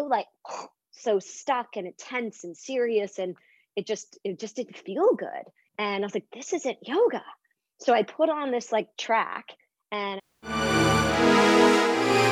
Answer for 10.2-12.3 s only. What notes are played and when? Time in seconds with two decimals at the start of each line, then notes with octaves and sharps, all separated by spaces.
10.42 D#2 A2 D6 F#6
11.01 G#3 B3 E4 G#4 A#4
11.90 A#2 C4 G4 G#4 D7 D#7